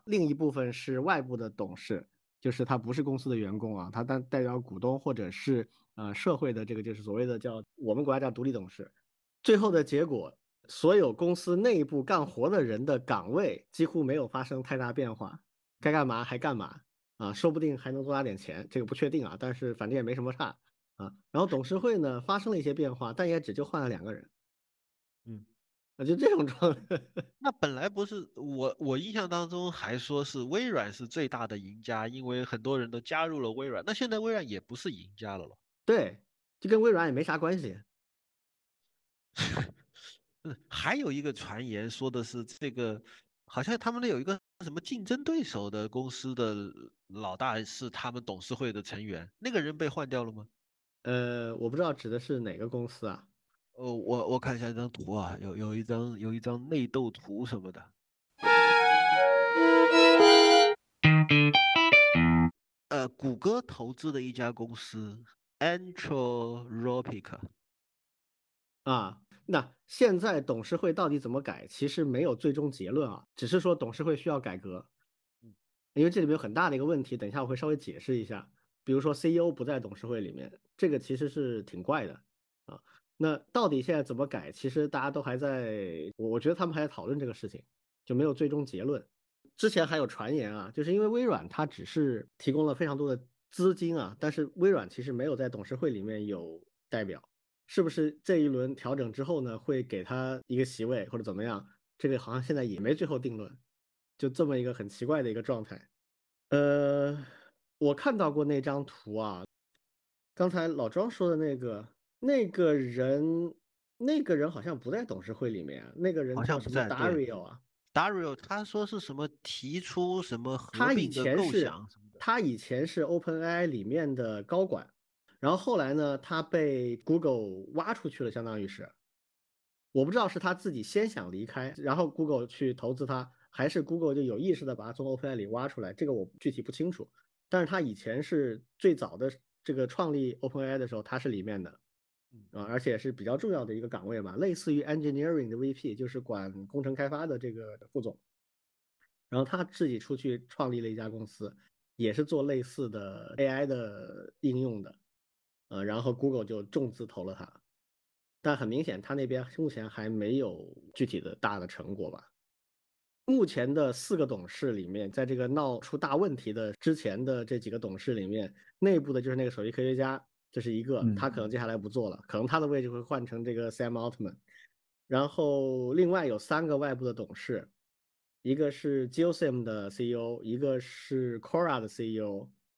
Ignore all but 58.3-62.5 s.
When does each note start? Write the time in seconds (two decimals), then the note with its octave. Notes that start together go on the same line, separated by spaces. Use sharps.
58.44 A#4 G#5 A5
58.79 F#5
59.17 A#4 C#5
59.55 E4 B4
59.91 E4 B4 E5 E6
60.20 G#4 F5 G5 F#6
61.04 D#3
61.31 D3
61.55 G5
61.76 E4
61.93 D5
62.15 E2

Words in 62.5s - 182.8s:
呃，谷歌投资的一家公司 Anthropic。啊，那现在董事会到底怎么改？其实没有最终结论啊，只是说董事会需要改革。嗯，因为这里面有很大的一个问题，等一下我会稍微解释一下。比如说 CEO 不在董事会里面，这个其实是挺怪的 啊。那到底现在怎么改？其实大家都还在，我我觉得他们还在讨论这个事情，就没有最终结论。之前还有传言啊，就是因为微软它只是提供了非常多的资金啊，但是微软其实没有在董事会里面有代表。是不是这一轮调整之后呢，会给他一个席位或者怎么样？这个好像现在也没最后定论，就这么一个很奇怪的一个状态。呃，我看到过那张图啊，刚才老庄说的那个那个人，那个人好像不在董事会里面，那个人叫什么 Dario 啊？Dario 他说是什么提出什么合并的构想什么的？他以前是 OpenAI 里面的高管。然后后来呢，他被 Google 挖出去了，相当于是，我不知道是他自己先想离开，然后 Google 去投资他，还是 Google 就有意识的把他从 OpenAI 里挖出来，这个我具体不清楚。但是他以前是最早的 这个创立 OpenAI 的时候，他是里面的，啊，而且是比较重要的一个岗位吧，类似于 Engineering 的 VP，就是管工程开发的这个副总。然后他自己出去创立了一家公司，也是做类似的 AI 的应用的。呃，然后 Google 就重资投了它，但很明显，他那边目前还没有具体的大的成果吧。目前的四个董事里面，在这个闹出大问题的之前的这几个董事里面，内部的就是那个首席科学家，这是一个，他可能接下来不做了，可能他的位置会换成这个 Sam Altman。然后另外有三个外部的董事，一个是 Geosim 的 CEO，一个是 Quora 的 CEO，